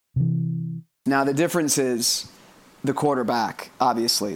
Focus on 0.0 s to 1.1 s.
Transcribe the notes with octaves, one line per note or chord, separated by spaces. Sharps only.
C3 E3